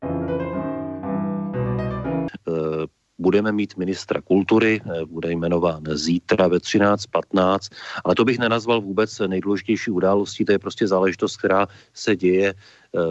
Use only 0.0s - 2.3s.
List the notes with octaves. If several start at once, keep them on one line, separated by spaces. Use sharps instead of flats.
F2 C#3 E3 D#5
A#4
B4
C5
F#2 D#3
G2 E3
C2 B2
D5
D#5
D5
C#3 E3 A#4